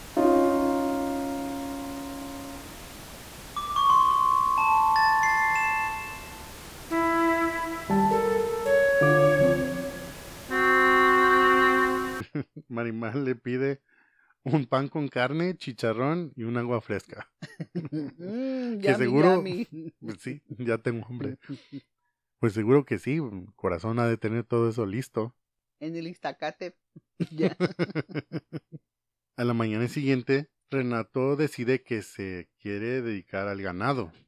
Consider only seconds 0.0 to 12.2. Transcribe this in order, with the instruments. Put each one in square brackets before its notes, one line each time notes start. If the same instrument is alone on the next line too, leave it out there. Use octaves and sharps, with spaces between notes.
[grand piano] C#4 D#4 F4
[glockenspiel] D6
C#6
C6
A5
A6
C7
E7
[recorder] E4
[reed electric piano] D#2 G3 A5
[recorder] A4 [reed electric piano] A#4
[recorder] C#5
[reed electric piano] D3 F4 D6
C#2 F3 C4
[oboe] C4 [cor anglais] F#4